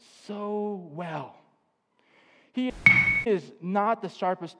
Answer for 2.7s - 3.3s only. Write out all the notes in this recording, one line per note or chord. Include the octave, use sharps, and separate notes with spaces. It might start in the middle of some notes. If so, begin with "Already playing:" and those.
C#7